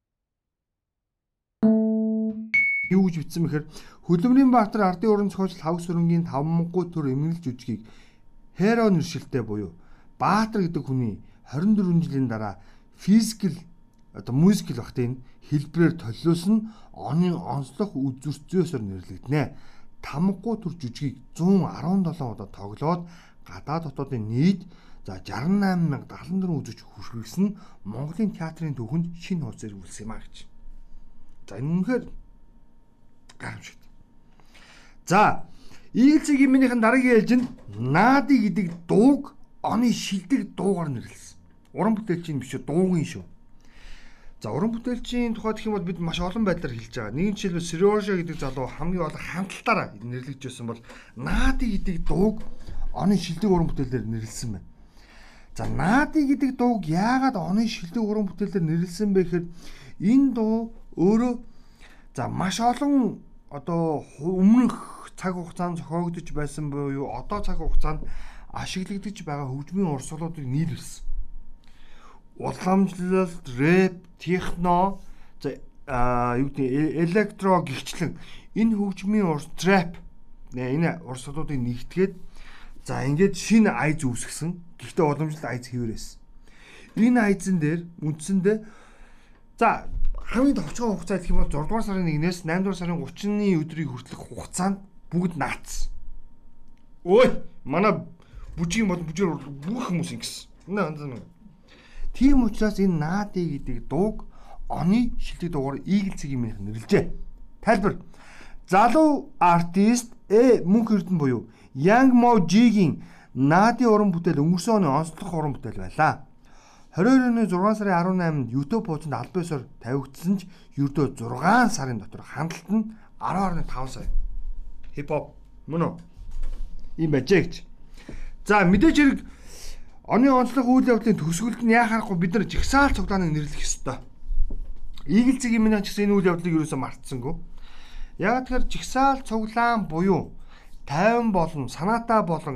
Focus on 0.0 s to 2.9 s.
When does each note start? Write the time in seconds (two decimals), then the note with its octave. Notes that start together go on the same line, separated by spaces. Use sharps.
1.63 A3
2.54 C#7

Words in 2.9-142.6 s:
юу гэж бичсэн бэхээр Хөдөлмөрийн Баатар ардын уран зохиолч Хавс өрөнгийн 5 төр эмгэнэл жүжигийг Хэро нэршилтэй буюу Баатар гэдэг хүний 24 жилийн дараа физикл одоо мюзикл багт энэ хэлбэрээр толиулсан оны онцлог үзүрцөөсөр нэрлэгдэнэ. Тамгагүй төр жүжигийг 117 удаа тоглоод гадаа дотоодын нийт за 68774 үзэгч хүрхэгсэн Монголын театрын төвхөнд шинэ хуудас ирүүлсэн юм а гэж. За энэ үнэхээр гайхамшигт. За Игэл цэгийн минийхэн дараагийн ээлжинд Наади гэдэг дууг оны шилдэг дуугаар нэрлсэн. Уран бүтээлчийн биш дуугийн шүү. За уран бүтээлчийн тухай гэх юм бол бид маш олон байдлаар хэлж байгаа. Нэгэн жишээлбэл Сережа гэдэг залуу хамгийн олон хамталтаараа нэрлэгдэж байсан бол Нади гэдэг дууг оны шилдэг уран бүтээлээр нэрлсэн байна. За Нади гэдэг дууг яагаад оны шилдэг уран бүтээлээр нэрлсэн бэ гэхээр энэ дуу өөрөө за маш олон одоо өмнөх цаг хугацаанд зохиогдож байсан буюу одоо цаг хугацаанд ашиглагдаж байгаа хөгжмийн урсгалуудыг нийлүүлсэн. Уламжлалт, рэп, техно, за юу гэдэг электро гихчлэн энэ хөгжмийн урс трап энэ урсгалуудыг нэгтгээд за ингээд шинэ айз үүсгэсэн. Гэхдээ уламжлалт айз хэвээрээс. Энэ айзэн дээр үндсэндээ за хамгийн товчхон хугацаа гэх юм бол 6 дугаар сарын 1-ээс 8 дугаар сарын 30-ны өдрийг хүртэлх хугацаанд бүгд наацсан. Ой, манай бүжгийн бол бүжгээр бүх хүмүүс ингэсэн. Энэ анзаа. Тийм учраас энэ Наади гэдэг дууг оны шилдэг дуугаар Eagle цэгийн минийх нэрлжээ. Тайлбар. Залуу артист Э мөнх эрдэн буюу Young Mo G-гийн Наади уран бүтээл өнгөрсөн оны онцлог уран бүтээл байлаа. 22 оны 6 сарын 18-нд YouTube хуудсанд аль биесээр тавигдсан ч ердөө 6 сарын дотор хандлт нь 10.5 сая. Хипхоп мөн үү? Ийм байжээ гэж. За мэдээж хэрэг оны онцлог үйл явдлын төсгөлд нь яхахгүй бид нар жигсаал цуглааныг нэрлэх ёстой. Игэл цэгийн минь ч гэсэн энэ үйл явдлыг юусоо мартсангүй. Яг тэгэхээр жигсаал цуглаан буюу тайван болон санаатай болон